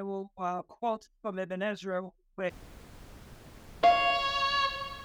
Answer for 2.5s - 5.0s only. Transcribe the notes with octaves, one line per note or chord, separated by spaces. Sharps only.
C#5 F5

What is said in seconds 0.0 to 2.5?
will uh, quote from Ibn Ezra where